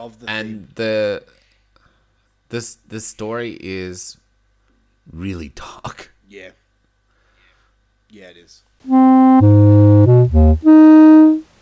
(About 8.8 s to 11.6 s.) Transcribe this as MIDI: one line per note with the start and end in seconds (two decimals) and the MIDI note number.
8.87 9.37 60
9.41 10.03 44
10.06 10.23 47
10.29 10.52 39
10.65 11.35 63